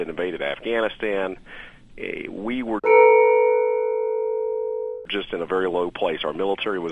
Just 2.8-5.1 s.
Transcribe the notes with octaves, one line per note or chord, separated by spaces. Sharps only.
A4 B4 A#5 C#7 D7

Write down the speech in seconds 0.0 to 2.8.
had invaded Afghanistan. Eh, we were